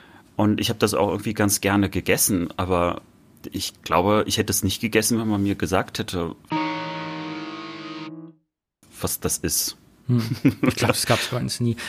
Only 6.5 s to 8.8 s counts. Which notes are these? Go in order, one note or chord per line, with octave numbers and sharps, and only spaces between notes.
D#3 E3 G#3 D#4 C#5 A#5